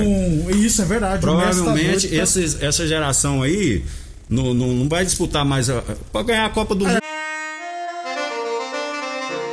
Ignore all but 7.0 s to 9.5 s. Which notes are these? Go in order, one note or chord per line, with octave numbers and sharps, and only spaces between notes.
D#4
F4
F4
C4
D4
A#3
A#3
C4
D4
D4
C4
C4
D3 F3 A#3